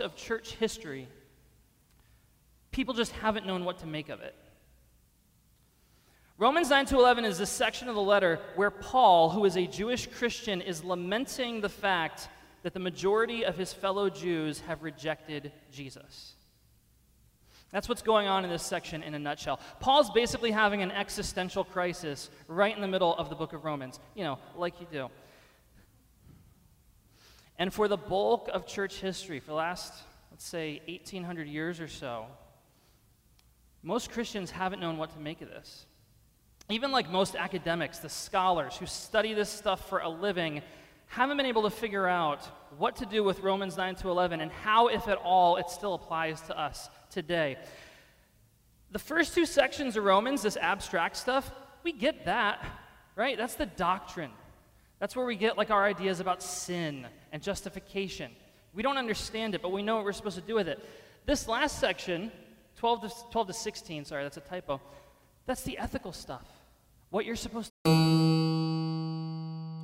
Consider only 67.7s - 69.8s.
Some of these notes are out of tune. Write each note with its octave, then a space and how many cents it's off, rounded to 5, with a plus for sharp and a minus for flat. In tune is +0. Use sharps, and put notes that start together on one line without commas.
E3 -45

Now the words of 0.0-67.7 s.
of church history, people just haven't known what to make of it. Romans 9 to 11 is this section of the letter where Paul, who is a Jewish Christian, is lamenting the fact that the majority of his fellow Jews have rejected Jesus. That's what's going on in this section in a nutshell. Paul's basically having an existential crisis right in the middle of the book of Romans, you know, like you do. And for the bulk of church history, for the last, let's say, 1800 years or so, most Christians haven't known what to make of this. Even like most academics, the scholars who study this stuff for a living, haven't been able to figure out what to do with Romans 9 to 11 and how, if at all, it still applies to us today. The first two sections of Romans, this abstract stuff, we get that, right? That's the doctrine. That's where we get like our ideas about sin and justification. We don't understand it, but we know what we're supposed to do with it. This last section, 12 to, 12 to 16, sorry, that's a typo, that's the ethical stuff what you're supposed